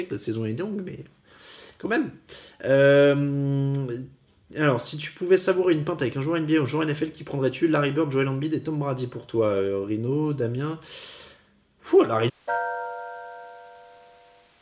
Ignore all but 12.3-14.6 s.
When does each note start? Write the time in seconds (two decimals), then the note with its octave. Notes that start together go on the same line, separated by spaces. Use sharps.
12.47 B4 D5 F5 A#5 F6 G6